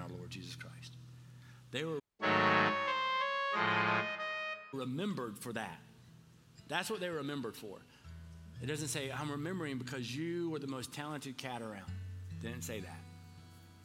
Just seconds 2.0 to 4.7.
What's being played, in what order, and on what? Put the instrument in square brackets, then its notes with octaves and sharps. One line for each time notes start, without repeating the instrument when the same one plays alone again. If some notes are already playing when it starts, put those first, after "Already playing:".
[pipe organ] G#2 D#3 F#3 A3 C#5
C5
C#5
A2 F3 G#3 D#5
D#5
D#5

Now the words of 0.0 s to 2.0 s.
our Lord Jesus Christ. They were